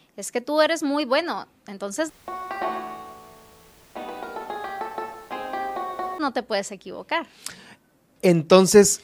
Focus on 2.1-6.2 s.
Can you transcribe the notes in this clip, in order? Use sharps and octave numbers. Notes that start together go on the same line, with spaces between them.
F#4
G4
E3 A3 D4 F#4
G3 B3 D#4
B4
A#4
A4
G#4
G4
A4
A4
G#3 C4 D#4 G#4
G4
F#4
F#4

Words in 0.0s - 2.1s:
es que tú eres muy bueno, entonces